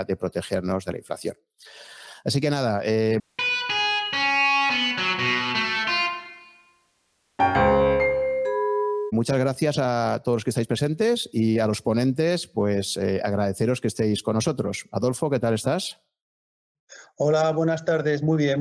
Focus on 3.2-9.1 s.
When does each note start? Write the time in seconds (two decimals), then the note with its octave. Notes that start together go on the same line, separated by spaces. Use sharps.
3.39 B4
3.70 G#4
4.13 C#4
4.70 B3
4.98 F#3
5.19 B2
5.55 A3
5.88 F4
7.39 F#2 G5
7.55 C#2 C5
8.00 C7
8.45 G#4 B5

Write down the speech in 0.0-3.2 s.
de protegernos de la inflación. Así que nada, eh,